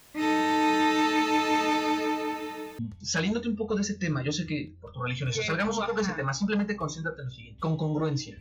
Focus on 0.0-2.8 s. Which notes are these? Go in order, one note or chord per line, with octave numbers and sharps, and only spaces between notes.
D#4 A4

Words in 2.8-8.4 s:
saliéndote un poco de ese tema, yo sé que por tu religión eso, salgamos un poco de ese tema, simplemente concéntrate en lo siguiente, con congruencia.